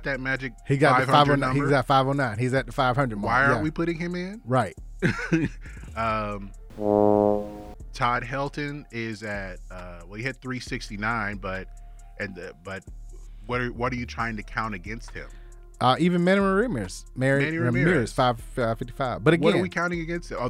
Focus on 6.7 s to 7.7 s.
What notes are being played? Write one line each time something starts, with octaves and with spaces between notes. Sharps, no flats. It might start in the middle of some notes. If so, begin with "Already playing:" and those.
G#2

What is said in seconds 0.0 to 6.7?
that magic. He got the 500 509. number. He's at 509. He's at the 500 mark. Why aren't yeah. we putting him in? Right. um,